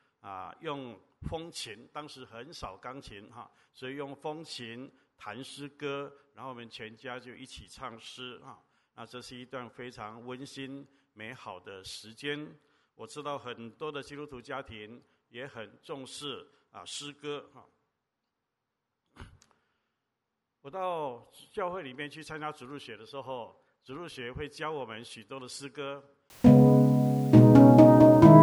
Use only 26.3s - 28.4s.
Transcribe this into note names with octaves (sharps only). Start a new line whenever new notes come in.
C#3 G#3 B3
B2 G#3 B3 D#4
C#4
D#4
D#4
D#3 G#3 E4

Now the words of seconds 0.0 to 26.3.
啊用。风琴当时很少钢琴哈，所以用风琴弹诗歌，然后我们全家就一起唱诗啊。那这是一段非常温馨美好的时间。我知道很多的基督徒家庭也很重视啊诗歌哈。我到教会里面去参加主日学的时候，主日学会教我们许多的诗歌。